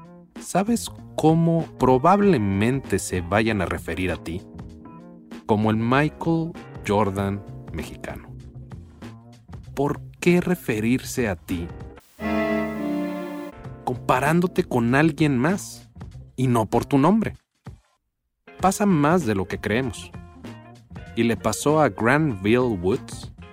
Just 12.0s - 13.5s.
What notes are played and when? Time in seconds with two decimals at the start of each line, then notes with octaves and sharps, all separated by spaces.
12.20 D#2 A3 D#4 G#4 E5 F5
12.72 F#3 D4 F4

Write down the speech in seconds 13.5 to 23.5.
comparándote con alguien más y no por tu nombre? Pasa más de lo que creemos. Y le pasó a Granville Woods,